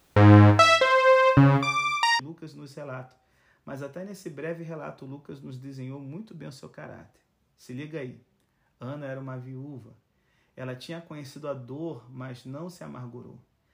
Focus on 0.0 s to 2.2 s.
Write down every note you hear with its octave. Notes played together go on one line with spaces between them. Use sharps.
G#2
E5
C5
C#3
D6
A#5